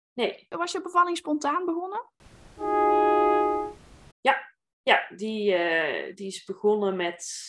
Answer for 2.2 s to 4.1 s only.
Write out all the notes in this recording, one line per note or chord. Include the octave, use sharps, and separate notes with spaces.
D#4 F4 F#4 G#4